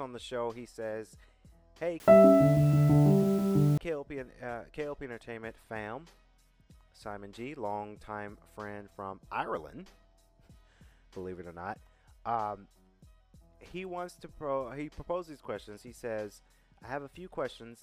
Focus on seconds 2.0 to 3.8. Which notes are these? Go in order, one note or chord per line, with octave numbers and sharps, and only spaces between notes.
G3 E5
C#4
D3
D3
D3
D3
G3
G3
G3
D3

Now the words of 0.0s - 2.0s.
on the show he says Hey,